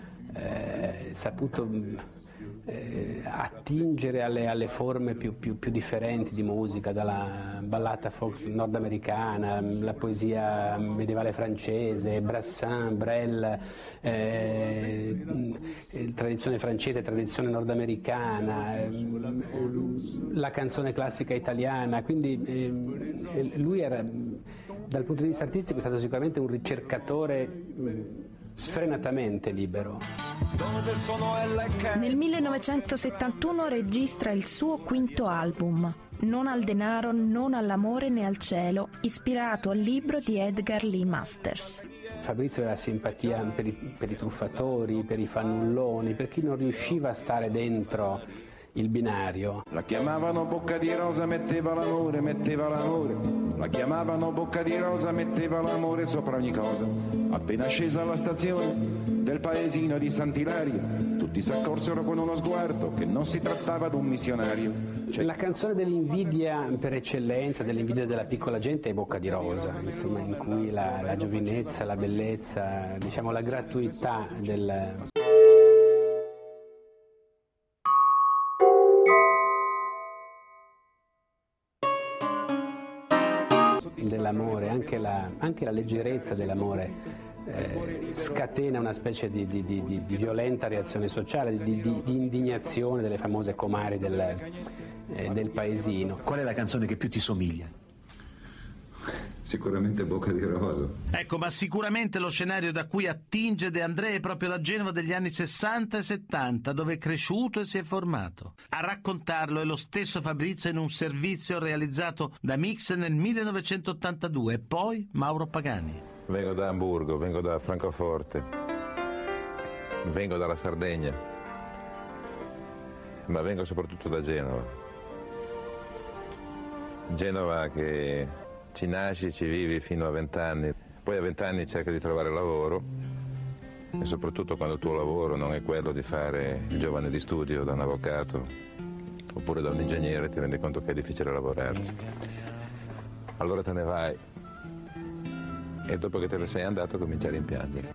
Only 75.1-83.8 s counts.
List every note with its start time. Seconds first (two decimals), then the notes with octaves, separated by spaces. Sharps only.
75.16 B2 A4
77.85 C#6 D#6
78.60 F#4 G4 A#4 C5 F#5 G5
79.06 E5 C6 D#6 B6 C#7
81.83 C#5
82.21 G#3 D4
82.49 C#4
83.11 F3 G3 G#3 C4 D#4
83.50 A#3 D#4 F4 G4 G#4 G#5